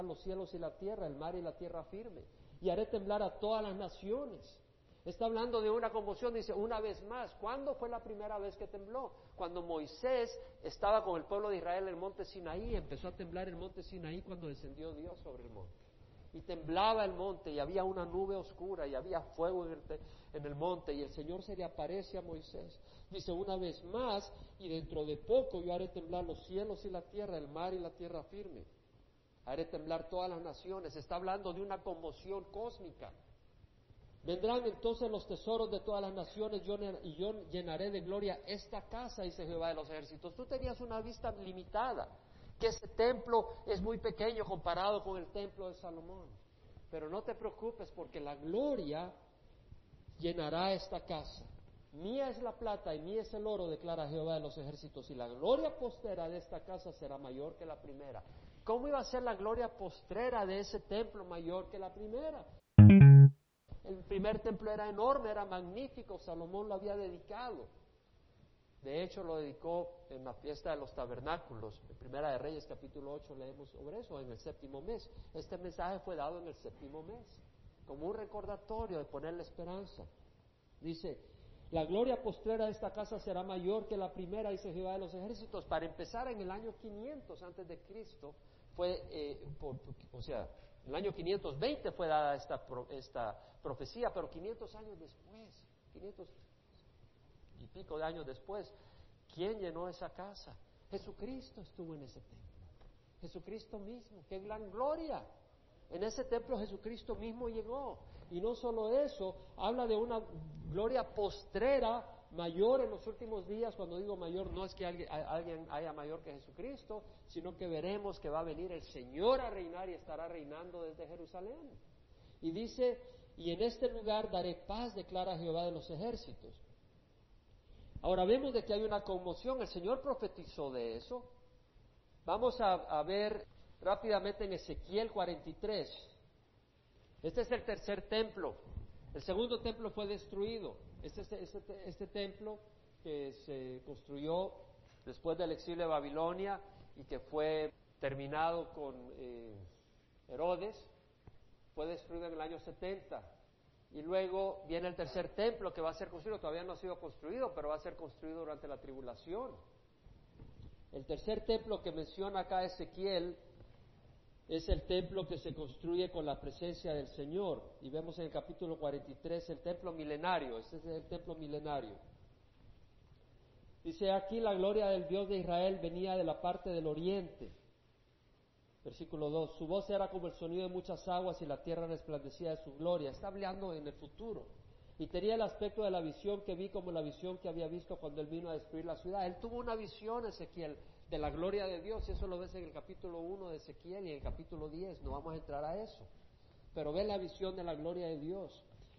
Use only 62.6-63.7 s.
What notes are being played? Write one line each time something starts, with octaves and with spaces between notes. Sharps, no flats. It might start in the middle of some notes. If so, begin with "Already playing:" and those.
G#2
G3
C#3